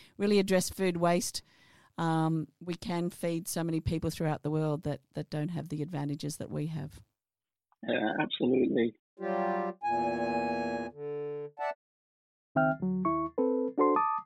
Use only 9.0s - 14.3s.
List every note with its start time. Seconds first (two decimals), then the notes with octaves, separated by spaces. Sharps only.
9.20 F#3 G3 F4 G4
9.83 E2 A#2 G#5
10.92 D3
11.59 D5 E5 F#5 A5
12.55 C#2 D#3 C4 E5 G5 F6
12.80 D2 F#3
13.05 D#2 E4 C#6
13.38 C4 A4 B4
13.78 D4 F#4 A4 C5 C6
13.96 A5 D6 D#6